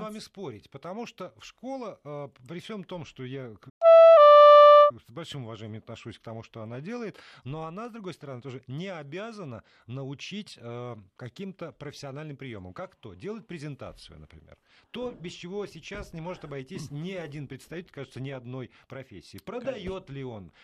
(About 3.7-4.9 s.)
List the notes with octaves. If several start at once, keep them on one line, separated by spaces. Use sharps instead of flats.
E5
D5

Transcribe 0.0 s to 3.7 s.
вами спорить, потому что в школа, э, при всем том, что я